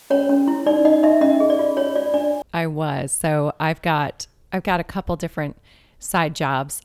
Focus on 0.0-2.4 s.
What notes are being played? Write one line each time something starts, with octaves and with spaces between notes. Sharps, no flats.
C#4 C#5
C#4
E4
D#4 D5
D#4 D#5
D#4 E5
C#4 D#5
G#4
D5
F4
F4 C#5
F4 D5
D4 D5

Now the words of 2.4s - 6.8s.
I was. So I've got I've got a couple different side jobs.